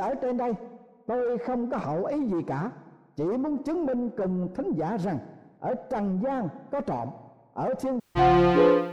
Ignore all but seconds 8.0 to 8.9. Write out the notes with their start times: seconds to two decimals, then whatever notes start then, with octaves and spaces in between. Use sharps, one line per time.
8.15 A#1 C#3 F3 F#5
8.55 D4 G#4 B4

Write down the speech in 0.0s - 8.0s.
ở trên đây, tôi không có hậu ý gì cả chỉ muốn chứng minh cùng thính giả rằng ở trần gian có trộm, ở thiên